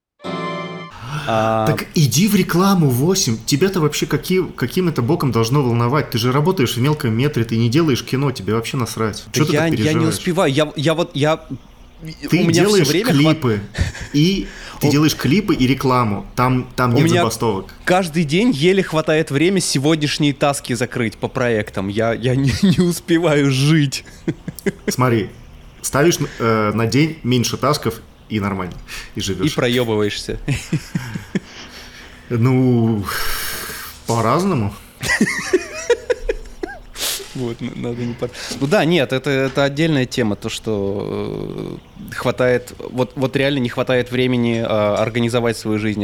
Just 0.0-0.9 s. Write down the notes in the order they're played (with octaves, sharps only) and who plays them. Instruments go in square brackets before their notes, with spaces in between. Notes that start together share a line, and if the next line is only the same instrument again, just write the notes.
[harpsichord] A1 F2 C4 [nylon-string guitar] F#3 E4 C5 [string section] D5 C6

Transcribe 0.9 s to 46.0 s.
А... Так иди в рекламу 8. Тебя-то вообще какие, каким это боком должно волновать? Ты же работаешь в мелком метре, ты не делаешь кино, тебе вообще насрать. Да Что я, ты я не успеваю. Я, я вот я ты у меня делаешь время клипы хват... и ты делаешь клипы и рекламу. Там там нет у меня забастовок. Каждый день еле хватает время сегодняшние таски закрыть по проектам. Я я не, не успеваю жить. Смотри, ставишь э, на день меньше тасков и нормально. И живешь. И проебываешься. Ну, по-разному. Вот, надо не пар... Ну да, нет, это, это отдельная тема, то, что э, хватает, вот, вот реально не хватает времени э, организовать свою жизнь.